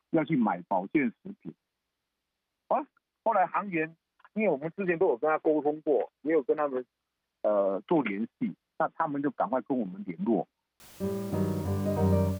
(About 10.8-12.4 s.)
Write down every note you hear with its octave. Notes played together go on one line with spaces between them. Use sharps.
A2 G3
G2 D#3 F#3
G2 D3 G3
D#5
F#2 D#3 G3 F#5
D5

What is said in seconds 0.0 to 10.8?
要去买保健食品，啊，后来行员，因为我们之前都有跟他沟通过，也有跟他们呃做联系，那他们就赶快跟我们联络，